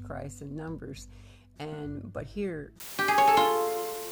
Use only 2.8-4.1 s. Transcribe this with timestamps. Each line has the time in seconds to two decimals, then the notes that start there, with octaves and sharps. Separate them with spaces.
2.99 G4
3.08 G#4
3.18 C#5
3.27 A4
3.37 F4